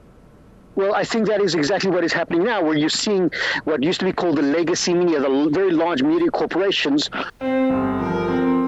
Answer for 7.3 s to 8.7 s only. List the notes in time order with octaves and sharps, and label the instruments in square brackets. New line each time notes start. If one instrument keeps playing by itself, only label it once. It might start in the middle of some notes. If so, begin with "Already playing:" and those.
[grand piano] C4 [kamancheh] C5
[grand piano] G1
[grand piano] F3 [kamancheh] A#4
[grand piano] C4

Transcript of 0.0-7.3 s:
Well, I think that is exactly what is happening now, where you're seeing what used to be called the legacy media, the very large media corporations,